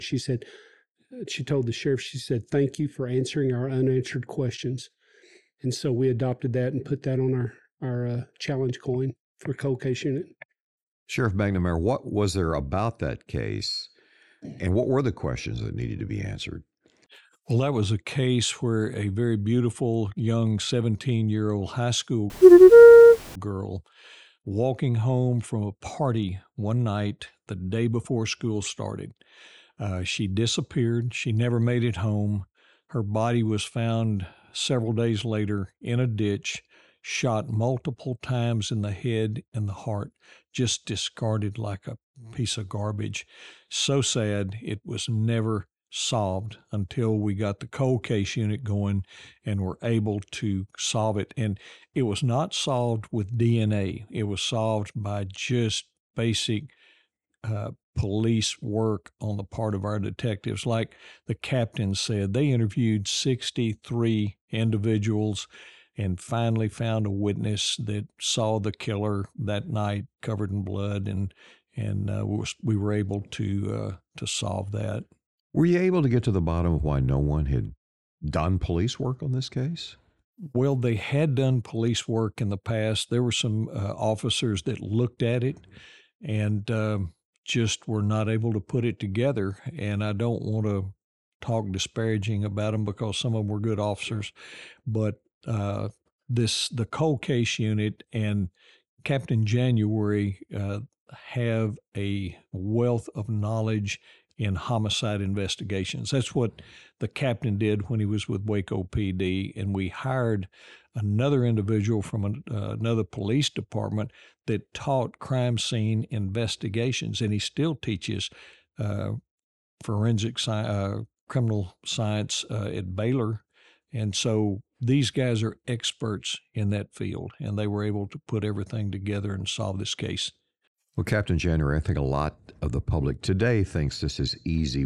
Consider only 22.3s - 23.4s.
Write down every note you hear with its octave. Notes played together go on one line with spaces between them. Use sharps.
F#4
F4
F#4
A#4